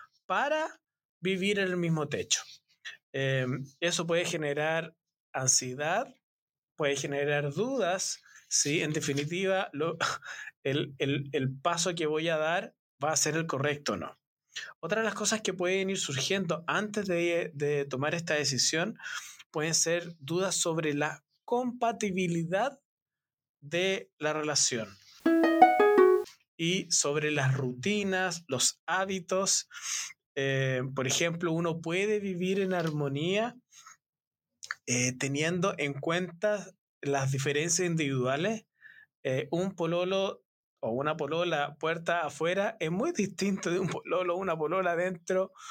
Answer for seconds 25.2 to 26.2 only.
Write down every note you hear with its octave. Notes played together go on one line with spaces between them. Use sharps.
E4
D#5
F#5
G#4
F#4